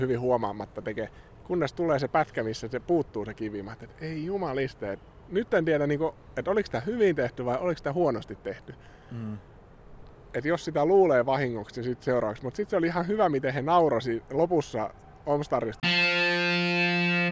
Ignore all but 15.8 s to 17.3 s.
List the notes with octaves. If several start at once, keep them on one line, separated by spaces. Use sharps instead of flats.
F3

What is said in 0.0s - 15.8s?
hyvin huomaamatta tekemään. Kunnes tulee se pätkä, missä se puuttuu se kivi, mä että ei jumaliste, että nyt en tiedä, niin kuin, että oliko tämä hyvin tehty vai oliko tämä huonosti tehty. Mm. että jos sitä luulee vahingoksi, niin sitten seuraavaksi. Mutta sitten se oli ihan hyvä, miten he naurasi lopussa Omstarissa